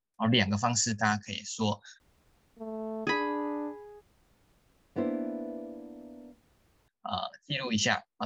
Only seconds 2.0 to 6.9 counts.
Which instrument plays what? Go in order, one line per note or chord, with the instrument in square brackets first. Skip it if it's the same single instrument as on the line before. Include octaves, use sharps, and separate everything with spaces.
[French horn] A3
[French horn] D4 [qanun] G#4 B5
[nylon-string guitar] A#3 B3 D4 E4 C5